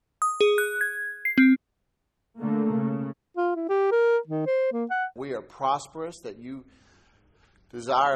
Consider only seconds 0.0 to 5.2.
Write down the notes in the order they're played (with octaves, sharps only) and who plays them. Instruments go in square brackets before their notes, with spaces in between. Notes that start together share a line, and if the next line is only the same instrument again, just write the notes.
[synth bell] D#6
G#4
F#6
G#6
C7
C4
[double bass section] D3 A3 A#3
C#3
[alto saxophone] F4
E4
G4
A#4
D#3
C5
A#3
F#5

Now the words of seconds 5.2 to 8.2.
we are prosperous, that you desire